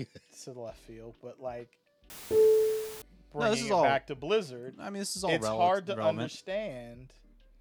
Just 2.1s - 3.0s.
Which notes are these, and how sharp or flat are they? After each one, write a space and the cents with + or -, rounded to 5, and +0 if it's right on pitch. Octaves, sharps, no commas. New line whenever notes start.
A4 -15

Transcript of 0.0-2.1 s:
to the left field, but like